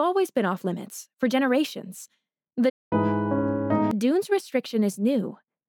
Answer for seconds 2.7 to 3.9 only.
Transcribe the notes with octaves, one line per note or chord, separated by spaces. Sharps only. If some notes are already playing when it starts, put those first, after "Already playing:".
G#2 E3 G#3 B4
C#4
A2 E3 G#3 B3 D#4